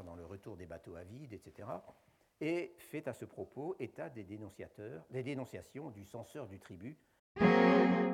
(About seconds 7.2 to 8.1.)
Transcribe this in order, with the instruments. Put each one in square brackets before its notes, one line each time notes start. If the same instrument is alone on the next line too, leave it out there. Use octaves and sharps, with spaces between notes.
[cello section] F#3 A#3 C4 G#4